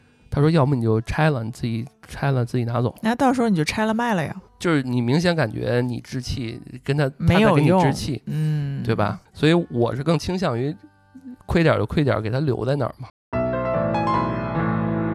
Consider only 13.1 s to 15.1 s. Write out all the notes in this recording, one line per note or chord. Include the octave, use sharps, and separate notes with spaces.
B1 E5
C5
E5
A2 E3 D5
G#5
C6
B1 B5
A2 E3